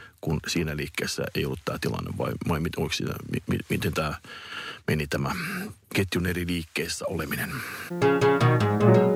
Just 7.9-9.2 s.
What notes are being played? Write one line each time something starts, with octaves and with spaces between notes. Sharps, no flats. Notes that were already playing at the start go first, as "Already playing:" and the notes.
Already playing: F3
C#3
C#3
B2 D#3
G#2
A#2 G#3
F#3
B2 G#3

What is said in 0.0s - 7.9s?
kun siinä liikkeessä ei ollut tämä tilanne vai, vai siinä, miten tämä meni tämä ketjun eri liikkeissä oleminen?